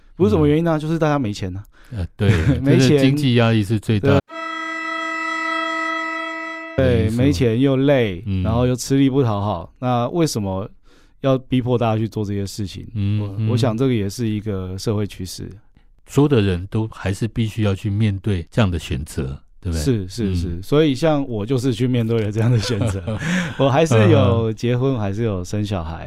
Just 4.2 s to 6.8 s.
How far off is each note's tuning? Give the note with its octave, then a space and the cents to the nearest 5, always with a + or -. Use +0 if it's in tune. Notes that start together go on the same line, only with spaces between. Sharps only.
E4 -40 E5 +0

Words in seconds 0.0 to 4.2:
不是什么原因呢？就是大家没钱呢、啊。呃，对， 没钱，经济压力是最大的。